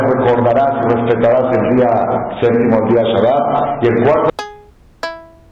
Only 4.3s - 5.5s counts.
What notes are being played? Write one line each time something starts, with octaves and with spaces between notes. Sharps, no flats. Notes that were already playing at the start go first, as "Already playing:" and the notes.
G#4
E4